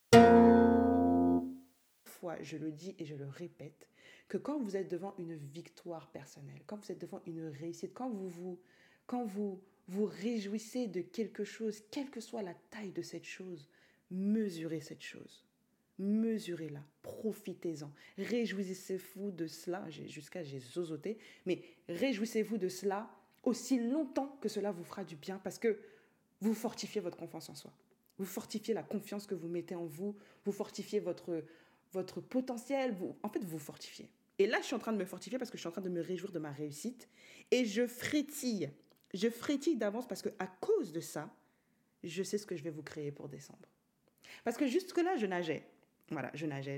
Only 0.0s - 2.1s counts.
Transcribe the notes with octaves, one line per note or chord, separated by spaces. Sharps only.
F2 A#3